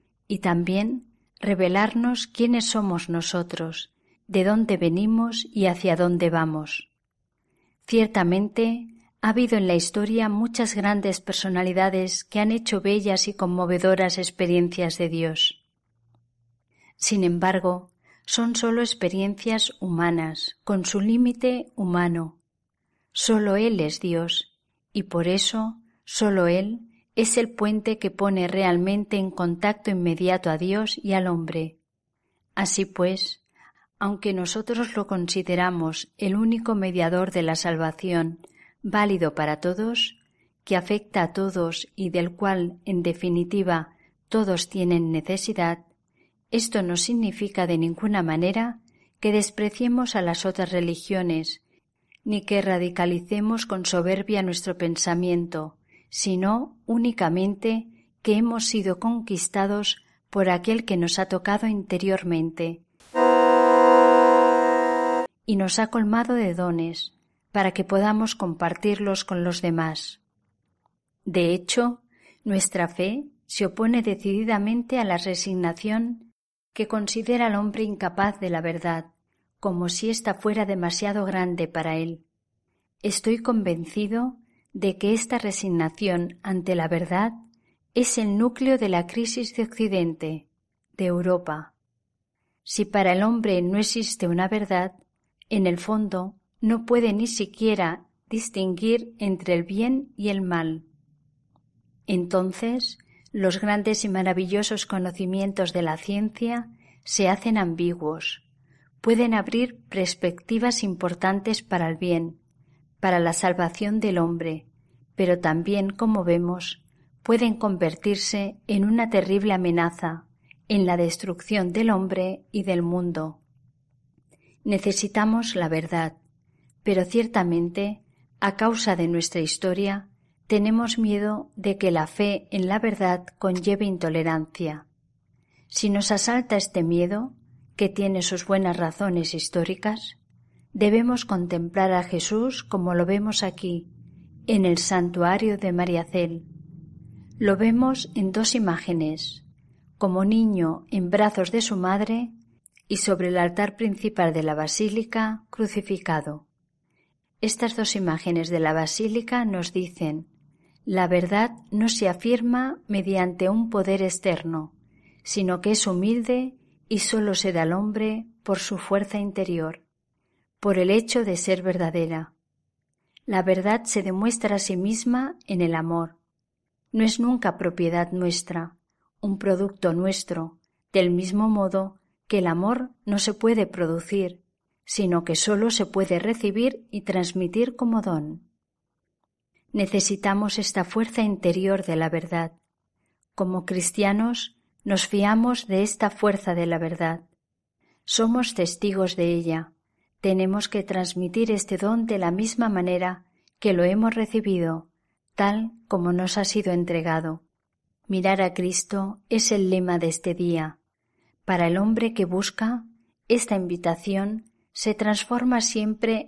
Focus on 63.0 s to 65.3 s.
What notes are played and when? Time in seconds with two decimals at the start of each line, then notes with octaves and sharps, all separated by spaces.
63.15 B3 E4 C5 A#5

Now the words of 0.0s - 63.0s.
y también revelarnos quiénes somos nosotros, de dónde venimos y hacia dónde vamos. Ciertamente, ha habido en la historia muchas grandes personalidades que han hecho bellas y conmovedoras experiencias de Dios. Sin embargo, son sólo experiencias humanas, con su límite humano. Sólo Él es Dios, y por eso sólo Él es el puente que pone realmente en contacto inmediato a Dios y al hombre. Así pues, aunque nosotros lo consideramos el único mediador de la salvación, válido para todos, que afecta a todos y del cual, en definitiva, todos tienen necesidad, esto no significa de ninguna manera que despreciemos a las otras religiones, ni que radicalicemos con soberbia nuestro pensamiento, sino únicamente que hemos sido conquistados por aquel que nos ha tocado interiormente